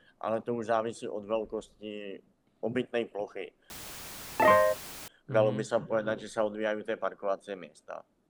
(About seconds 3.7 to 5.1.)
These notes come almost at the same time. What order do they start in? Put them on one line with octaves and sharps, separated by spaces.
A5 E5 D#5 C6 C5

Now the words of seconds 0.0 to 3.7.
Ale to už závisí od veľkosti obytnej plochy.